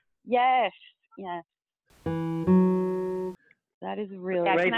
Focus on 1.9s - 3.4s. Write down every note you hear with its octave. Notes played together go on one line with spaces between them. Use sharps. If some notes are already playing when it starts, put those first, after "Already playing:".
E3
F#3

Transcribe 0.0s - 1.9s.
Yes, yes.